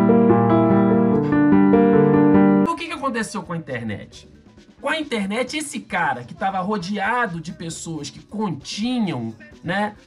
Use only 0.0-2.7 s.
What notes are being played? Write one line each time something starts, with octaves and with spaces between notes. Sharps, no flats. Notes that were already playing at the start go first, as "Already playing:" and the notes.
Already playing: A#2 G3 E4
A#3
A#2
E4
G3
A#3
D3
D4
G3
A#3
D3
D4
G3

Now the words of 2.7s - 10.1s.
o que, que aconteceu com a internet? Com a internet, esse cara que estava rodeado de pessoas que continham né,